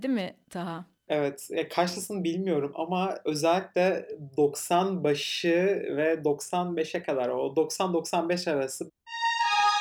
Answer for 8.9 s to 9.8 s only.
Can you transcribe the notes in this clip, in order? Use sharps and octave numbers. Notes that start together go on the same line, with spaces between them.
A#5
G#5 D#6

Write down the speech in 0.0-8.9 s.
değil mi Taha? Evet, e, kaçlısını bilmiyorum ama özellikle 90 başı ve 95'e kadar o 90-95 arası